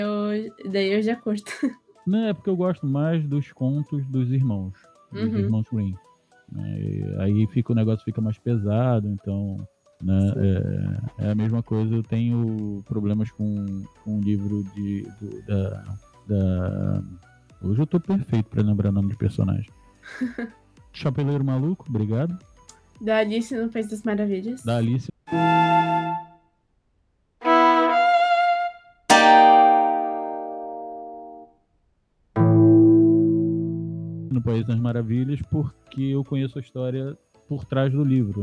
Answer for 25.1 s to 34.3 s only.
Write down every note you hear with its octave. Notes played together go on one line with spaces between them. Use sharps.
E3 F5 A5
B3 E4
F5
A#3 D#4 G4 D5
A2 E3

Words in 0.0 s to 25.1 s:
eu. Daí eu já curto. Não, é porque eu gosto mais dos contos dos irmãos. Dos uhum. irmãos Green. É, aí fica, o negócio fica mais pesado, então. Né, é, é, a mesma coisa, eu tenho problemas com, com o livro de, do, da, da. Hoje eu tô perfeito pra lembrar o nome de personagem. Chapeleiro Maluco, obrigado. Da Alice no País das Maravilhas. Da Alice